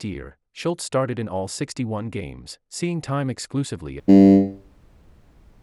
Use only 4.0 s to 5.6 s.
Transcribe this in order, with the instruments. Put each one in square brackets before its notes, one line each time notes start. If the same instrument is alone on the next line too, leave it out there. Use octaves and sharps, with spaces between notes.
[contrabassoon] G2